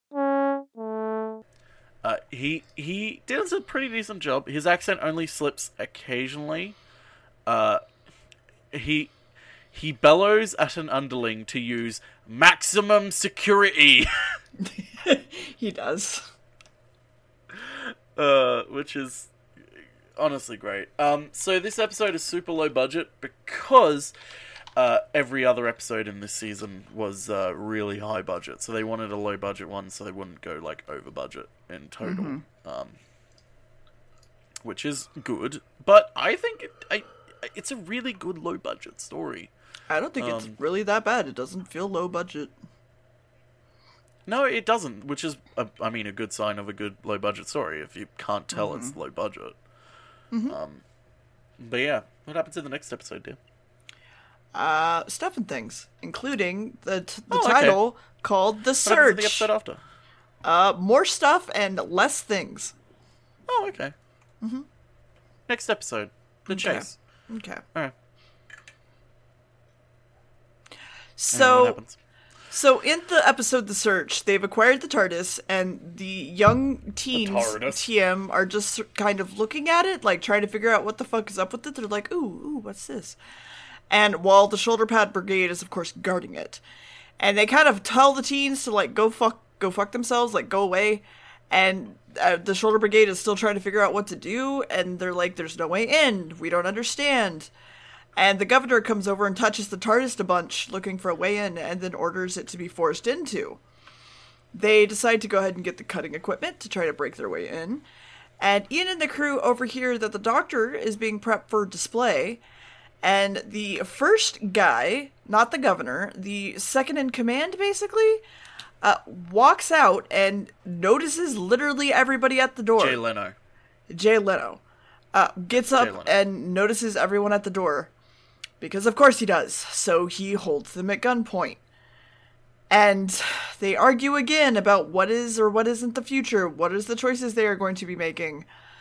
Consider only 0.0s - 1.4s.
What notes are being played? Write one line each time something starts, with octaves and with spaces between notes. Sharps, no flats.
C#4
A3